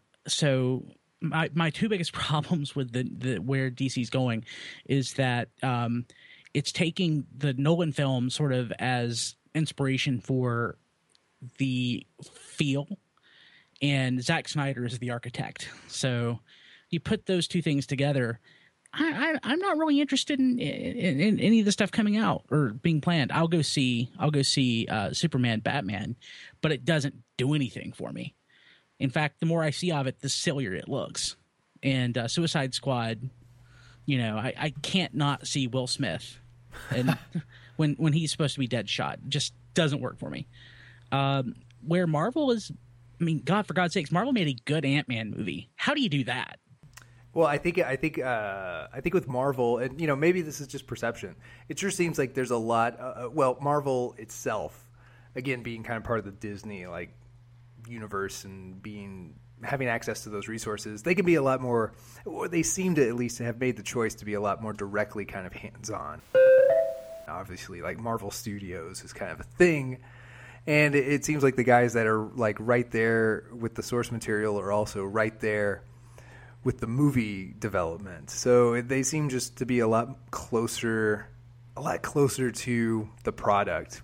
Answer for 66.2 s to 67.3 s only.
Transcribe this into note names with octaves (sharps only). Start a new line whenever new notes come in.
C5
C5
C#5
E5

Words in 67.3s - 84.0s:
Obviously, like Marvel Studios is kind of a thing. And it, it seems like the guys that are like right there with the source material are also right there with the movie development. So they seem just to be a lot closer, a lot closer to the product.